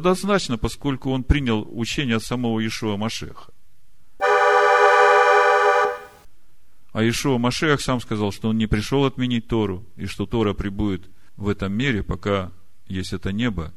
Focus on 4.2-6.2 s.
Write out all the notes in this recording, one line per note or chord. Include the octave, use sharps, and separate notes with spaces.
G#4 B4 D5 G5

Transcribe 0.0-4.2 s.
однозначно, поскольку он принял учение от самого Иешуа Машеха.